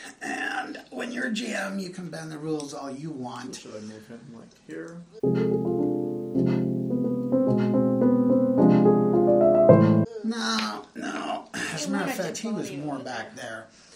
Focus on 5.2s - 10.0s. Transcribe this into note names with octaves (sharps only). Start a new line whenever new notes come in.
C3 F3 G#3 G#4
A4
G#4
F4
D4
C3 F3 G#3
B3
B3
C4
B2 G#3
C4
B3
C4
C3 F3 G#3 D4
G#4
F4
D5
E5
E5
A2 E3 G#3 C5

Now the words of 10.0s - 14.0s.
No, no. As a matter of fact, he was more back there.